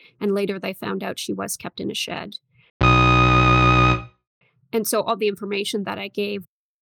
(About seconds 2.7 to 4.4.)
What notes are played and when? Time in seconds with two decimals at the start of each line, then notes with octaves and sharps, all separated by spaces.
2.81 B1 D#6